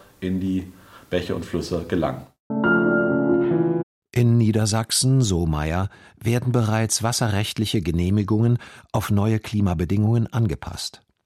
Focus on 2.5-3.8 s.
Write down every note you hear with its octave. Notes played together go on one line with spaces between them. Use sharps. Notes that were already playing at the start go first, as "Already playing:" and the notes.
Already playing: C#3 A3 D4
F3 F6
D4
C#3
F4
E3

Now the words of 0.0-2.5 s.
in die Bäche und Flüsse gelangen.